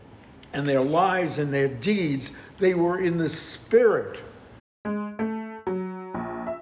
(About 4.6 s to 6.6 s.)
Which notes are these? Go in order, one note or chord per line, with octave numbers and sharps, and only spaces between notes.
G#3
A3
F#3
A#1
E5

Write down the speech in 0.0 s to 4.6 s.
and their lives and their deeds, they were in the spirit